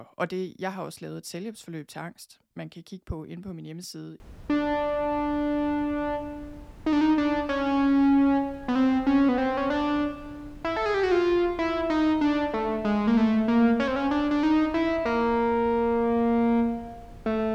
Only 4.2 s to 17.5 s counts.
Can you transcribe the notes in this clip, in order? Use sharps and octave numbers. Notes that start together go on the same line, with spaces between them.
D4
D#4
D4
D#4
D4
C#4
B3
C4
C#4
B3
C4
C#4
D4
E4
A4
G#4
G4
F#4
F4
E4
D#4
D4
A3
G#3
A#3
A3
A#3
C#4
C4
C#4
D4
D4
D#4
E4
A#3
A3